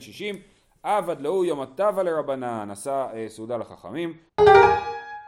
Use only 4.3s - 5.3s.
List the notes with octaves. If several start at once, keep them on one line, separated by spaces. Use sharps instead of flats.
G#4
G4
A#4
G#5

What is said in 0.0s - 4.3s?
שישים, עבד לאו יום הטבה לרבנן, עשה אה, סעודה לחכמים,